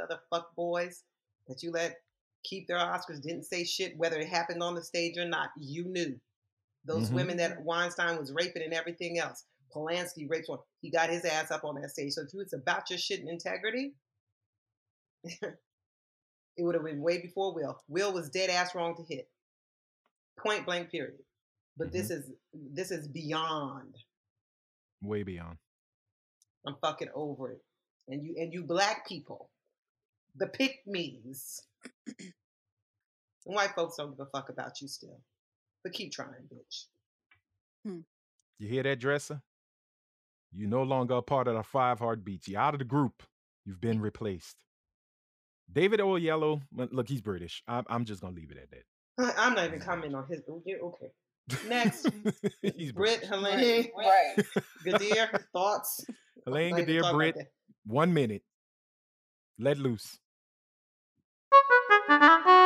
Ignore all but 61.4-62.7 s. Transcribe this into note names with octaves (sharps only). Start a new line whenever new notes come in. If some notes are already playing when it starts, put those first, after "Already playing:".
C#5
B4
G#4
D4
D4
E4
F#4